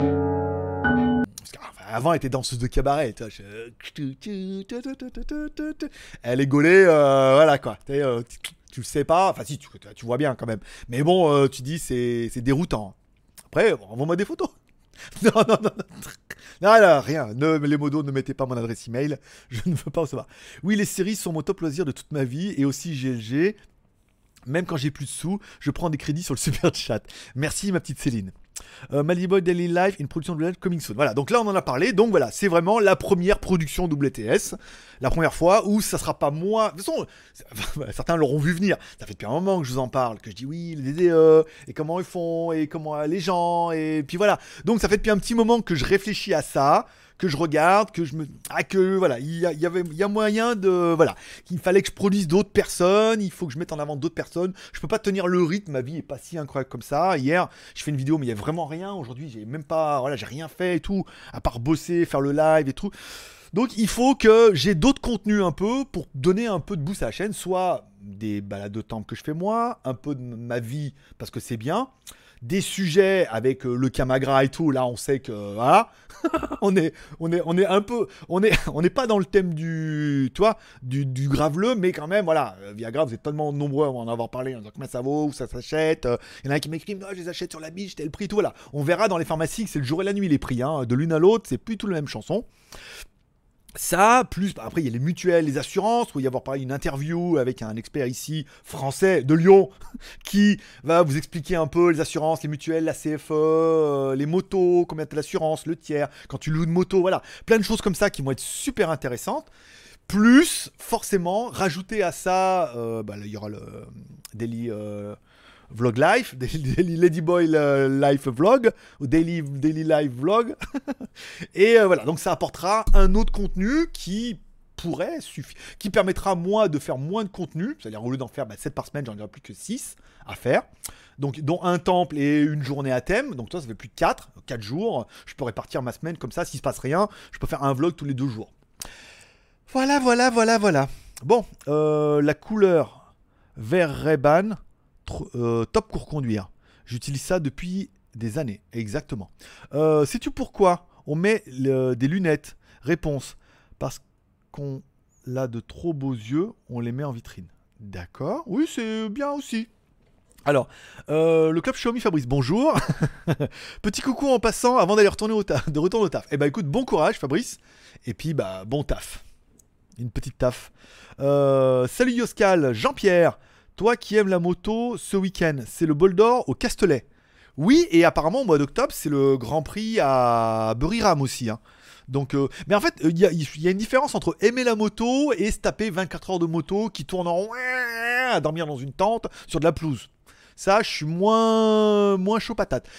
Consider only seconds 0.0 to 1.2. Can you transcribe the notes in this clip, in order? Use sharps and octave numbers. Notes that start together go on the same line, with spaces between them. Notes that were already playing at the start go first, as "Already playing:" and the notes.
Already playing: F#2 D3
E2 D3 F#6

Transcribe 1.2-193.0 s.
qu'avant, elle était danseuse de cabaret. Elle est gaulée, euh, voilà quoi. Euh, tu- le sais pas, enfin si, tu, vois bien quand même. Mais bon, tu dis, c'est, déroutant. Après, envoie-moi des photos. Non, non, non, non. Non, rien. Les modos, ne mettez pas mon adresse email. Je ne veux pas recevoir. Oui, les séries sont mon top loisir de toute ma vie et aussi GLG. Même quand j'ai plus de sous, je prends des crédits sur le super chat. Merci ma petite Céline. Euh, Maliboy Daily Life, une production de coming soon. Voilà, donc là on en a parlé. Donc voilà, c'est vraiment la première production WTS. La première fois où ça sera pas moi. De toute façon, certains l'auront vu venir. Ça fait depuis un moment que je vous en parle, que je dis oui, les DDE, et comment ils font, et comment les gens, et puis voilà. Donc ça fait depuis un petit moment que je réfléchis à ça, que je regarde, que je me. Ah, que voilà, il y, a- il avait, il y a moyen de. Voilà, qu'il fallait que je produise d'autres personnes, il faut que je mette en avant d'autres personnes. Je peux pas tenir le rythme, ma vie est pas si incroyable comme ça. Hier, je fais une vidéo, mais il y a vraiment rien. Aujourd'hui, j'ai même pas. Voilà, j'ai rien fait et tout, à part bosser, faire le live et tout. Donc il faut que j'ai d'autres contenus un peu pour donner un peu de boost à la chaîne, soit des balades de temple que je fais moi, un peu de ma vie parce que c'est bien, des sujets avec euh, le Camagra et tout, là on sait que voilà, on est on est on est un peu on est on n'est pas dans le thème du tu vois du, du graveleux mais quand même voilà, euh, Viagra vous êtes tellement nombreux à en avoir parlé en disant combien ça vaut, où ça s'achète, euh, il y en a qui m'écrit non, je les achète sur la biche, tel prix tout voilà. On verra dans les pharmacies c'est le jour et la nuit les prix hein, de l'une à l'autre, c'est plus tout la même chanson. Ça, plus après il y a les mutuelles, les assurances, où il y avoir pareil une interview avec un expert ici français de Lyon qui va vous expliquer un peu les assurances, les mutuelles, la CFE, euh, les motos, combien de l'assurance, le tiers, quand tu loues une moto, voilà, plein de choses comme ça qui vont être super intéressantes. Plus forcément rajouter à ça, euh, bah, il y aura le daily euh, vlog life, daily, Ladyboy euh, life vlog ou daily daily live vlog. Et euh, voilà, donc ça apportera un autre contenu qui pourrait suffire, qui permettra moi de faire moins de contenu, c'est-à-dire au lieu d'en faire bah, 7 par semaine, j'en aurai plus que 6 à faire. Donc dont un temple et une journée à thème, donc toi ça fait plus de 4, 4 jours, je peux répartir ma semaine comme ça, s'il se passe rien, je peux faire un vlog tous les deux jours. Voilà, voilà, voilà, voilà. Bon, euh, la couleur vert Ray-Ban, tr- euh, top pour conduire. J'utilise ça depuis des années, exactement. Euh, Sais-tu pourquoi on met des lunettes? Réponse. Parce qu'on a de trop beaux yeux, on les met en vitrine. D'accord Oui, c'est bien aussi. Alors, euh, le club Xiaomi Fabrice, bonjour. Petit coucou en passant avant d'aller retourner au taf, de retourner au taf. Eh ben écoute, bon courage Fabrice. Et puis bah bon taf. Une petite taf. Salut Yoscal, Jean-Pierre. Toi qui aimes la moto, ce week-end, c'est le bol d'or au Castellet. Oui, et apparemment au mois d'octobre, c'est le Grand Prix à Buriram aussi. hein. Donc, euh, mais en fait, il y, a- une différence entre aimer la moto et se taper 24 heures de moto qui tourne en à dormir dans une tente sur de la pelouse. Ça, je suis moins, moins chaud patate.